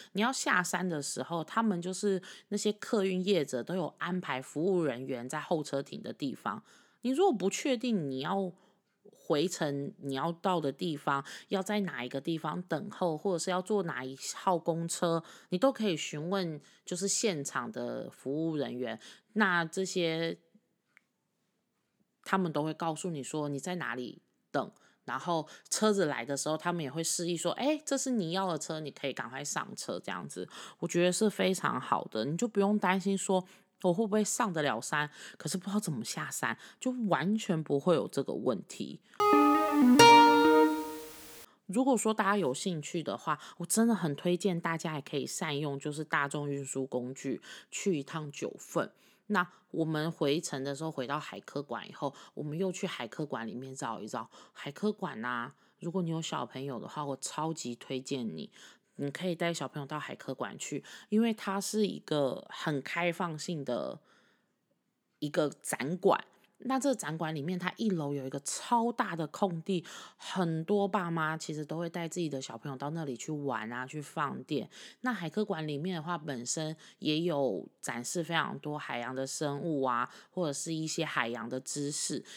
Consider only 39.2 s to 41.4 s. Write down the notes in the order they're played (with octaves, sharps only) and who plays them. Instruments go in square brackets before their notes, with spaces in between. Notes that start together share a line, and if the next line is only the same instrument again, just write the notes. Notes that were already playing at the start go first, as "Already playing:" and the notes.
Already playing: [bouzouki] G#4
[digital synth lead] D4
D#4
D4
B3
[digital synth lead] D4 [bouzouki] A#4
[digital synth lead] D#4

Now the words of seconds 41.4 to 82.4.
如果说大家有兴趣的话，我真的很推荐大家也可以善用，就是大众运输工具去一趟九份。那我们回程的时候回到海科馆以后，我们又去海科馆里面找一找。海科馆呐，如果你有小朋友的话，我超级推荐你，你可以带小朋友到海科馆去，因为它是一个很开放性的。一个展馆，那这个展馆里面，它一楼有一个超大的空地，很多爸妈其实都会带自己的小朋友到那里去玩啊，去放电。那海科馆里面的话，本身也有展示非常多海洋的生物啊，或者是一些海洋的知识。